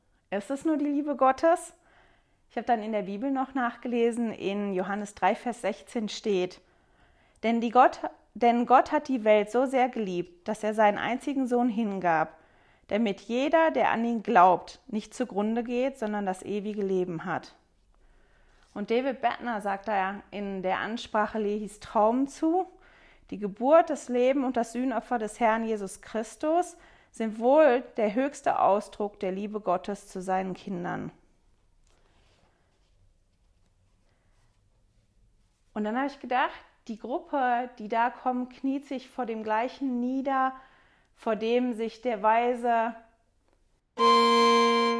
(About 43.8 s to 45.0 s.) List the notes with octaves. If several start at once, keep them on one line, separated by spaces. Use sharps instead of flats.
A#3 C6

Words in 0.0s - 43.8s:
Ist es nur die Liebe Gottes? Ich habe dann in der Bibel noch nachgelesen, in Johannes 3, Vers 16 steht, denn, Gott, denn Gott hat die Welt so sehr geliebt, dass er seinen einzigen Sohn hingab, damit jeder, der an ihn glaubt, nicht zugrunde geht, sondern das ewige Leben hat. Und David Bettner sagt da in der Ansprache Lehis Traum zu, die Geburt, das Leben und das Sühnopfer des Herrn Jesus Christus sind wohl der höchste Ausdruck der Liebe Gottes zu seinen Kindern. Und dann habe ich gedacht, die Gruppe, die da kommt, kniet sich vor dem gleichen nieder, vor dem sich der Weise